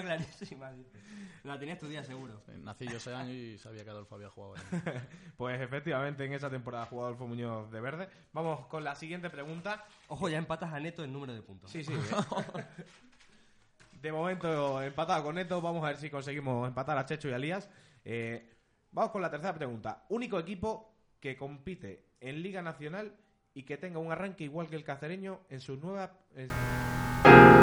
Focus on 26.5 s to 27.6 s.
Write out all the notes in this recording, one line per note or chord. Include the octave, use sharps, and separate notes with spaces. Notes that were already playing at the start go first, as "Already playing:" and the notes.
Already playing: E2 B2
D2 C3 F3 A#3 G#4 G#5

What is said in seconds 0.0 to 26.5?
clarísima. La tenías tu día seguro. Nací yo ese año y sabía que Adolfo había jugado ahí. Pues efectivamente en esa temporada jugó Adolfo Muñoz de verde. Vamos con la siguiente pregunta. Ojo, ya empatas a neto el número de puntos. Sí, sí. De momento empatado con Neto. Vamos a ver si conseguimos empatar a Checho y a Lías. Eh, vamos con la tercera pregunta. Único equipo que compite en Liga Nacional y que tenga un arranque igual que el cacereño en sus, nuevas, en